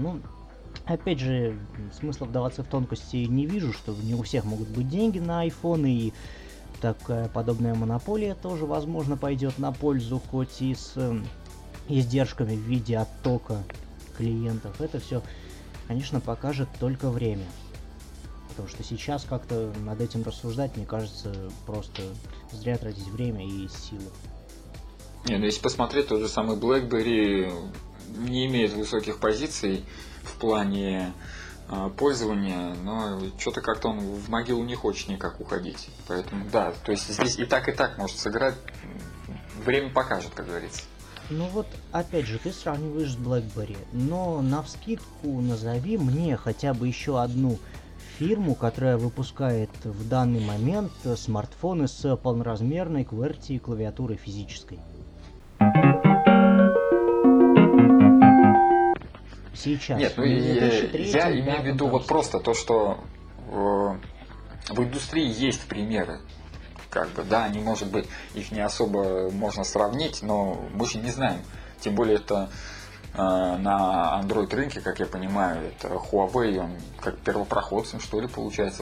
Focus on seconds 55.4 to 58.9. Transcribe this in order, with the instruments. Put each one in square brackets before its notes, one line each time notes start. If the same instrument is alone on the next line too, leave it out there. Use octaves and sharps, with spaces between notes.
[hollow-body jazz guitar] G#2 [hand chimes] G5
[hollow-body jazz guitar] D#3
[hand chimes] C#5
[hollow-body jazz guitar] C#3 F3
[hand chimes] A#4
[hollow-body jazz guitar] D#3 G3
[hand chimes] G5
[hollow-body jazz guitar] G3 A#3 [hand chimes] C#5
[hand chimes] C#5
C#5
A#4
F4
A#4
C4
F4
[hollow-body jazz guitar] F3 G#3 [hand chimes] A#4
[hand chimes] C4
[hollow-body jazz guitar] A#2
[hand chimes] C4
[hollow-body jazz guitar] G#2
[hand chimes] C4
[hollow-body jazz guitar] G#2 C3 [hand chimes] G5
[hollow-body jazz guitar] G#2 [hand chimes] F4
[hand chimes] G5
F4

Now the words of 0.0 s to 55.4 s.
Ну, опять же, смысла вдаваться в тонкости не вижу, что не у всех могут быть деньги на iPhone, и такая подобная монополия тоже, возможно, пойдет на пользу, хоть и с э, издержками в виде оттока клиентов. Это все конечно, покажет только время. Потому что сейчас как-то над этим рассуждать, мне кажется, просто зря тратить время и силы. Не, ну если посмотреть, тот же самый BlackBerry не имеет высоких позиций в плане пользования, но что-то как-то он в могилу не хочет никак уходить. Поэтому да, то есть здесь и так, и так может сыграть. Время покажет, как говорится. Ну вот, опять же, ты сравниваешь с BlackBerry, но на вскидку назови мне хотя бы еще одну фирму, которая выпускает в данный момент смартфоны с полноразмерной QWERTY клавиатурой физической.